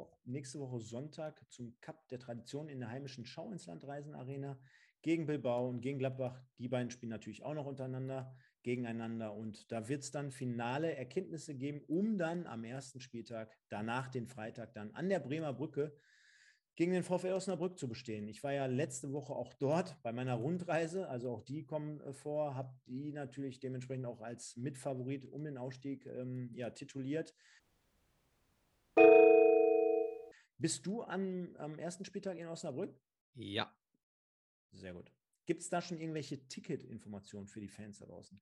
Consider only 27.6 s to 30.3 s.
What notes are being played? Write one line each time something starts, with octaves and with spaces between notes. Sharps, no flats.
E4 A4 A#4 E5 F#5 D#7